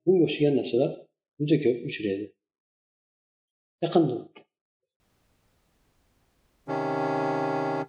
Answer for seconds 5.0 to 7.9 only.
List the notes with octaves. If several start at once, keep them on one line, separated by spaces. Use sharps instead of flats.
C3 D#3 C#4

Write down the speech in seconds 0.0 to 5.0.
Bunga o'xshagan narsalar juda ko'p uchraydi. Yaqinda